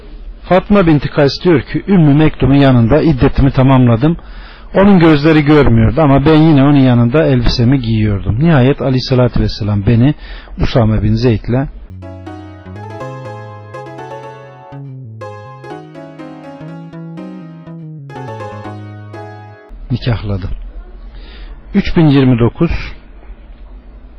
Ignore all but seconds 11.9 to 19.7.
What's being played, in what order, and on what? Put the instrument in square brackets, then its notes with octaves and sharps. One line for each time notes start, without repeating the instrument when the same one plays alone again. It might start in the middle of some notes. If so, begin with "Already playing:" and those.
Already playing: [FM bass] F#2
[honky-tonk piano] C#4 E4
D#4 F#4
[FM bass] F#2
[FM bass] G#2 [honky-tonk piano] G#4
[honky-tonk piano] A4
E4 G#4
[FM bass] C3 [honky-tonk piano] G#4 C5
[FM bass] A2 [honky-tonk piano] G#4 C5
[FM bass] G#2
[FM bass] C3 [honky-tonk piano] G#4 C5
[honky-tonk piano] E4 G#4
F#4 A4
A4 C#5
A4 C#5
[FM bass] C#3
C3
A2
[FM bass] G#2 [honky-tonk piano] G#4 C5
[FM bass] C3
[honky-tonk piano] G#4
[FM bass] D#3 [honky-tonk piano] D#4 F#4
[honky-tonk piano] C#4 E4
C4 D#4
C#4
[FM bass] D#3
[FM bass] E3 [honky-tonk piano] C#4
[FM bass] E3
[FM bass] F#3 [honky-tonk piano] C4 D#4
[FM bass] E3
E3
D#3
C#3
[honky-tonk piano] G#4
[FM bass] C3 [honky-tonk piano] F#4 A4
[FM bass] A2 [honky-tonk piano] A4 C#5
[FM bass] G#2 [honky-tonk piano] G#4 C5
[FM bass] G#2
[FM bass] G#2 [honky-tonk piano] D#4 F#4
[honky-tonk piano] E4 G#4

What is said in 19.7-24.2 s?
nikahladı. 3029